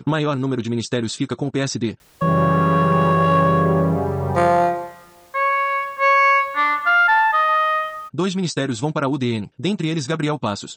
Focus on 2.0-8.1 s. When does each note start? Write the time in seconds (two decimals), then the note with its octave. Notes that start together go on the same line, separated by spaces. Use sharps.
2.22 F#2 C#3 E3 G3 C#5
4.36 F3
5.35 C#5
5.99 C#5
6.56 D4
6.86 F5
7.08 A5
7.33 D#5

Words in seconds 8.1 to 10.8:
Dois ministérios vão para a UDN. Dentre eles Gabriel Passos.